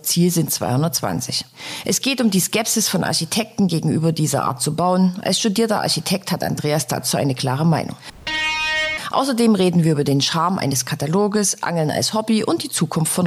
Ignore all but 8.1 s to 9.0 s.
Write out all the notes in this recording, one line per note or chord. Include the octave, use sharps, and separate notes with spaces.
D#4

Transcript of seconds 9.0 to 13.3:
Außerdem reden wir über den Charme eines Kataloges, Angeln als Hobby und die Zukunft von